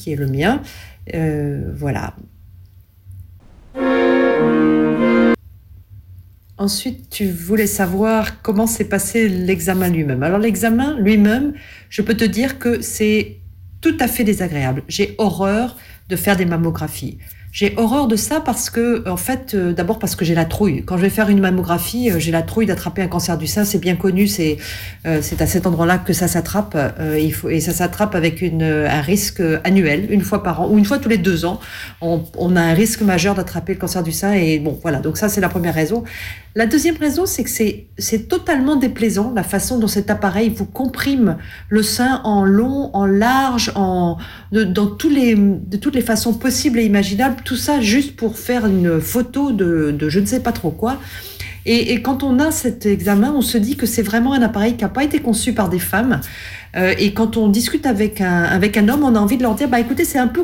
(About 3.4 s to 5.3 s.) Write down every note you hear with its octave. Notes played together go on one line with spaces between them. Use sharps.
C4 F4 A#4 C#5
D#3 A#3 D#4
D#3 A#3 F4 C5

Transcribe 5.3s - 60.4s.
Ensuite, tu voulais savoir comment s'est passé l'examen lui-même. Alors l'examen lui-même, je peux te dire que c'est tout à fait désagréable. J'ai horreur de faire des mammographies. J'ai horreur de ça parce que, en fait, euh, d'abord parce que j'ai la trouille. Quand je vais faire une mammographie, euh, j'ai la trouille d'attraper un cancer du sein. C'est bien connu, c'est euh, c'est à cet endroit-là que ça s'attrape. il faut et ça s'attrape avec une, un risque annuel, une fois par an ou une fois tous les deux ans. On, on a un risque majeur d'attraper le cancer du sein et bon, voilà. Donc ça, c'est la première raison. La deuxième raison, c'est que c'est totalement déplaisant la façon dont cet appareil vous comprime le sein en long, en large, en de, dans les de toutes les façons possibles et imaginables tout ça juste pour faire une photo de, je ne sais pas trop quoi. Et, quand on a cet examen, on se dit que c'est vraiment un appareil qui n'a pas été conçu par des femmes. Euh, et quand on discute avec un, avec un homme, on a envie de leur dire, bah écoutez, c'est un peu